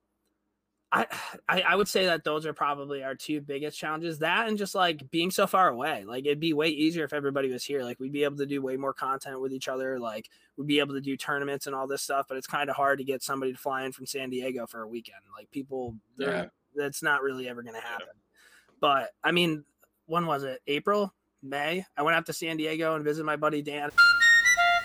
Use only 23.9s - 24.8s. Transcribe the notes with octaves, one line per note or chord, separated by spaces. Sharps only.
F6
A#6
B6
F5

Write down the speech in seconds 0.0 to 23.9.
I, I, would say that those are probably our two biggest challenges. That and just like being so far away. Like it'd be way easier if everybody was here. Like we'd be able to do way more content with each other. Like we'd be able to do tournaments and all this stuff. But it's kind of hard to get somebody to fly in from San Diego for a weekend. Like people, yeah. that's not really ever going to happen. Yeah. But I mean, when was it? April, May. I went out to San Diego and visited my buddy Dan.